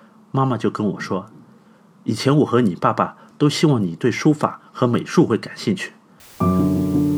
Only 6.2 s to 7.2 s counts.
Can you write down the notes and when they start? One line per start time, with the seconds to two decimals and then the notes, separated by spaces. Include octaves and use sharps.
6.40 F#2 D6
6.59 D3
6.76 D3
6.94 D3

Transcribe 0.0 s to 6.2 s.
妈妈就跟我说，以前我和你爸爸。都希望你对书法和美术会感兴趣，